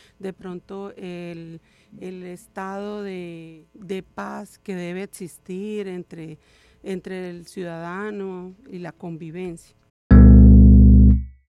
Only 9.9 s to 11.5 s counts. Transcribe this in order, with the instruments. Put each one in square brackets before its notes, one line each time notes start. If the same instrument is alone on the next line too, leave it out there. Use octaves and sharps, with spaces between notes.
[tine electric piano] C2 A#2 G3 B3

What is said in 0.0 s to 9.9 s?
de pronto el, el estado de, de, paz que debe existir entre, entre el ciudadano y la convivencia.